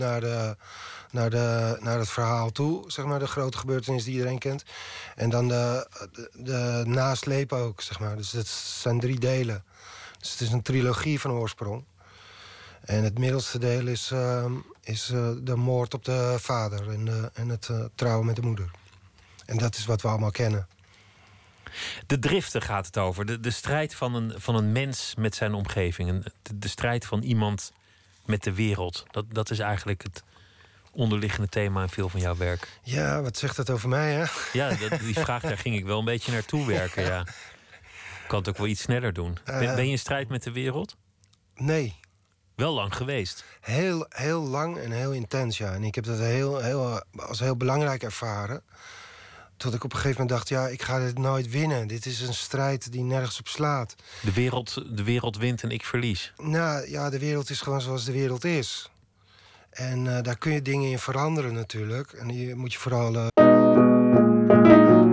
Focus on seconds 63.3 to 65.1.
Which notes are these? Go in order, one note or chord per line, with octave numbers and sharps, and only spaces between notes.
B2 G#3 D#4
B2 G#3
A#2 G#3
A#2 G#3
E4
D#4
A#2 F#3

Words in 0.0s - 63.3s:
naar, de, naar, de, naar het verhaal toe. Zeg maar, de grote gebeurtenis die iedereen kent. En dan de, de, de nasleep ook, zeg maar. Dus het zijn drie delen. Dus het is een trilogie van oorsprong. En het middelste deel is, uh, is uh, de moord op de vader en, en het uh, trouwen met de moeder. En dat is wat we allemaal kennen. De driften gaat het over. De, de strijd van een, van een mens met zijn omgeving. De, de strijd van iemand met de wereld. Dat, dat is eigenlijk het onderliggende thema in veel van jouw werk. Ja, wat zegt dat over mij, hè? Ja, dat, die vraag, daar ging ik wel een beetje naartoe werken, ja. Ik kan het ook wel iets sneller doen. Ben, ben je in strijd met de wereld? Nee. Wel lang geweest. Heel, heel lang en heel intens, ja. En ik heb dat heel, heel, als heel belangrijk ervaren. Tot ik op een gegeven moment dacht, ja, ik ga dit nooit winnen. Dit is een strijd die nergens op slaat. De wereld, de wereld wint en ik verlies. Nou ja, de wereld is gewoon zoals de wereld is. En uh, daar kun je dingen in veranderen natuurlijk. En die moet je vooral uh,